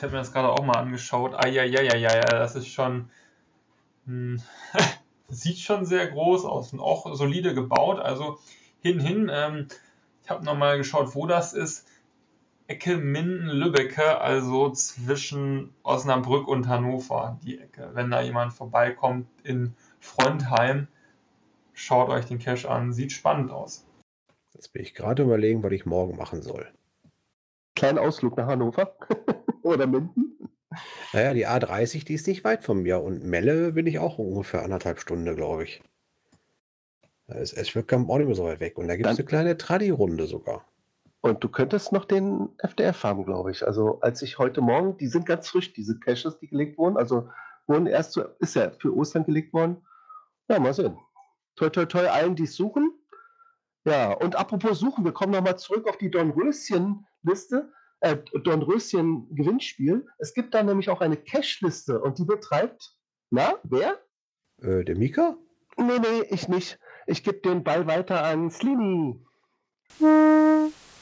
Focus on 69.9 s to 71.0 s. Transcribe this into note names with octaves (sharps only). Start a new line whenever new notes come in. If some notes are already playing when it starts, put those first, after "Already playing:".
D#4